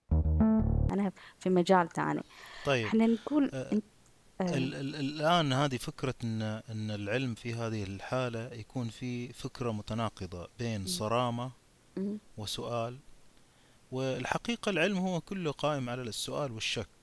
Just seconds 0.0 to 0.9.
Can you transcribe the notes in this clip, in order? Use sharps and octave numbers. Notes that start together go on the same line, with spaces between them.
D#2
D#2
A3
D1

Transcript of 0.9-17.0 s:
عنها في مجال ثاني. طيب إحنا نقول آه آه. الآن هذه فكرة أن أن العلم في هذه الحالة يكون في فكرة متناقضة بين صرامة وسؤال والحقيقة العلم هو كله قائم على السؤال والشك